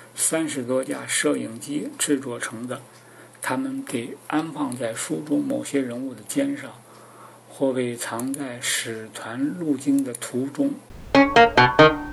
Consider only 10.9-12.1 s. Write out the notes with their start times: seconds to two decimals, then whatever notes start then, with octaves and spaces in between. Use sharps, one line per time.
11.15 C#4
11.36 A#3
11.57 B2
11.79 D#3